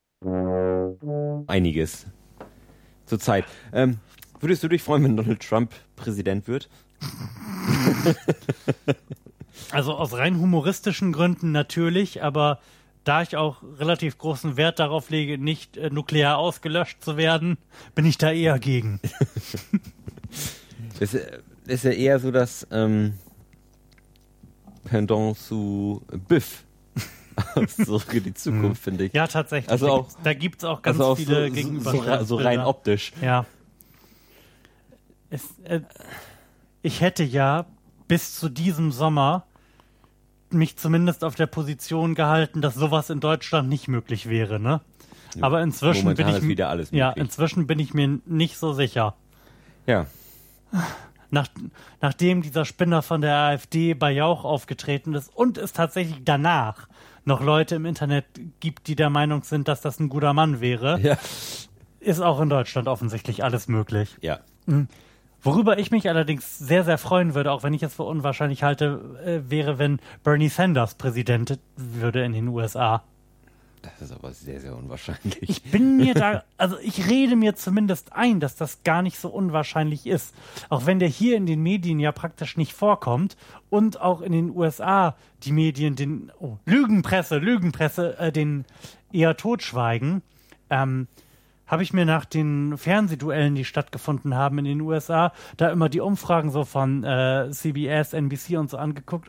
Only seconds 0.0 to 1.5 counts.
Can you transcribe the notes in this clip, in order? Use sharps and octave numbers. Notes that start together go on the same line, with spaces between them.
F#2
D3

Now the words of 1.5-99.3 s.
einiges. Zurzeit. Ähm, würdest du dich freuen, wenn Donald Trump Präsident wird? Also aus rein humoristischen Gründen natürlich, aber da ich auch relativ großen Wert darauf lege, nicht äh, nuklear ausgelöscht zu werden, bin ich da eher gegen. Das ist, ist ja eher so das ähm, Pendant zu Biff. Zurück in die Zukunft, finde ich. Ja, tatsächlich. Also Da auch- da gibt's auch ganz also auch viele so, so, so, so rein optisch. Ja. Es, äh, ich hätte ja bis zu diesem Sommer mich zumindest auf der Position gehalten, dass sowas in Deutschland nicht möglich wäre, ne? Aber inzwischen bin ich wieder alles ja, inzwischen bin ich mir nicht so sicher. Ja. Nach, nachdem dieser Spinner von der AfD bei Jauch aufgetreten ist und es tatsächlich danach noch Leute im Internet gibt, die der Meinung sind, dass das ein guter Mann wäre, Ja. ist auch in Deutschland offensichtlich alles möglich. Ja. Worüber ich mich allerdings sehr, sehr freuen würde, auch wenn ich es für unwahrscheinlich halte, äh, wäre, wenn Bernie Sanders Präsident würde in den USA. Das ist aber sehr, sehr unwahrscheinlich. Ich bin mir da, also ich rede mir zumindest ein, dass das gar nicht so unwahrscheinlich ist. Auch wenn der hier in den Medien ja praktisch nicht vorkommt und auch in den USA die Medien den, oh, Lügenpresse, Lügenpresse, äh, den eher totschweigen, ähm, habe ich mir nach den Fernsehduellen, die stattgefunden haben in den USA, da immer die Umfragen so von äh, CBS, NBC und so angeguckt